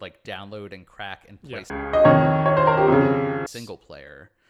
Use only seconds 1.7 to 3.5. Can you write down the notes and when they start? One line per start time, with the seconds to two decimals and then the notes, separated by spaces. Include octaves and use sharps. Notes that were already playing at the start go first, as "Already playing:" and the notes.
Already playing: C#2 C#3
1.93 D#5
2.04 F2 D#3 C#5
2.46 C#5
2.57 C5
2.67 A#4
2.77 G4
2.88 F2 C#3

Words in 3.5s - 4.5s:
single player